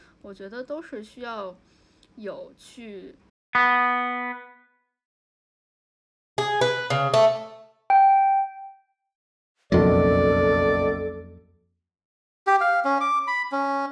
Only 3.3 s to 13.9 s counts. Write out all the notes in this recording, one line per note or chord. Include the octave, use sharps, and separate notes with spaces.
B3
G#4
B4
C#3
A3
G5
F#1 B1 F2 F#3 A4 D5
G4
F5
C#4
D6
B5
C#4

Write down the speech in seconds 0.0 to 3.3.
我觉得都是需要有去